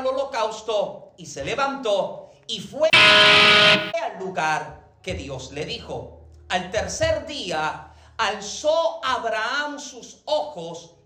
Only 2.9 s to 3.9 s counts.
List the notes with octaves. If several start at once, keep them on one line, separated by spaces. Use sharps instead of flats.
G#3 E4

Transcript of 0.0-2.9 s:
el holocausto y se levantó y fue